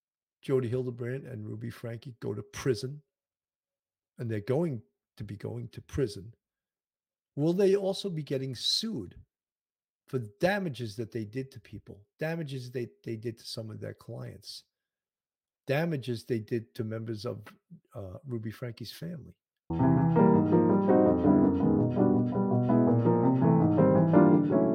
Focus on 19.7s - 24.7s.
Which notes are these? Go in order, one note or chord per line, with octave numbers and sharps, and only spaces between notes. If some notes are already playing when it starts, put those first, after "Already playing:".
Already playing: E2
C3 E3
E3
G3 A#3
G#2
F3 A#3
G3
C4 D#4 F#4
F2
D3 G3 B3 E4
F#2
D#3 G#3 B3
B2
G3 B3 D4 F#4
B2
G3 B3
B2
G#3 B3 E4
A#2
F3 A#3
C3
E3 A3
G#2
D#3 G3 C4
E3
G3 A#3 D4 F4
D3
F#3 A3 C#4 E4